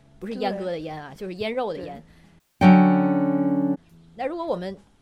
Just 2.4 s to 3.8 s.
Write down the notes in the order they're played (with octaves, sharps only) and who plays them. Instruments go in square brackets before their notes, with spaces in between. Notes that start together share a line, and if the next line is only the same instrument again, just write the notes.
[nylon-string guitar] D3 F#3 C#4 G5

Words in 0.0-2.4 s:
不是阉割的阉啊，就是腌肉的腌。